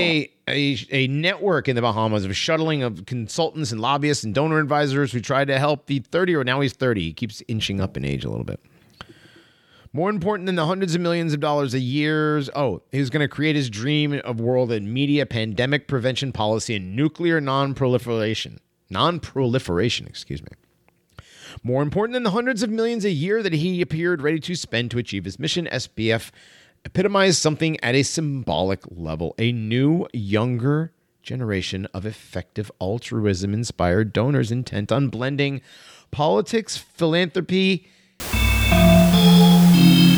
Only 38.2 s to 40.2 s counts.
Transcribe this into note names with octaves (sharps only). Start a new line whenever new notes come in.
B1 G2 A3
F3 E5
F3 A4 G#5
C#3 C4 D#4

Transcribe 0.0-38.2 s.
a, a a network in the Bahamas of shuttling of consultants and lobbyists and donor advisors who tried to help the 30 or now he's 30. He keeps inching up in age a little bit. More important than the hundreds of millions of dollars a year. Oh, he was going to create his dream of world in media, pandemic prevention policy, and nuclear non-proliferation. Non-proliferation, excuse me. More important than the hundreds of millions a year that he appeared ready to spend to achieve his mission, SBF epitomized something at a symbolic level a new, younger generation of effective altruism inspired donors intent on blending politics, philanthropy,